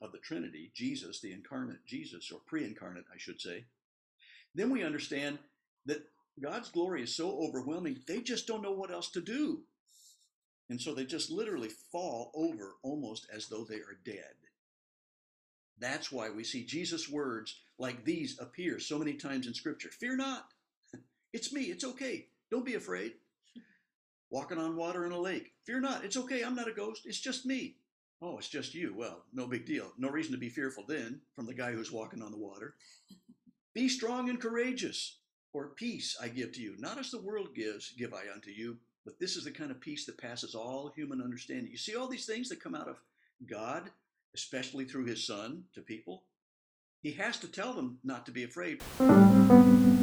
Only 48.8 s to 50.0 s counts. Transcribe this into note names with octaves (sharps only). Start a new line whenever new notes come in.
C4
A2 G3 D4
C4
B3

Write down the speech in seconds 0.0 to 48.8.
of the Trinity, Jesus, the incarnate Jesus, or pre incarnate, I should say, then we understand that God's glory is so overwhelming, they just don't know what else to do. And so they just literally fall over almost as though they are dead. That's why we see Jesus' words like these appear so many times in Scripture Fear not. It's me. It's okay. Don't be afraid. Walking on water in a lake. Fear not. It's okay. I'm not a ghost. It's just me. Oh, it's just you. Well, no big deal. No reason to be fearful then from the guy who's walking on the water. Be strong and courageous, for peace I give to you. Not as the world gives, give I unto you, but this is the kind of peace that passes all human understanding. You see all these things that come out of God, especially through his son to people? He has to tell them not to be afraid.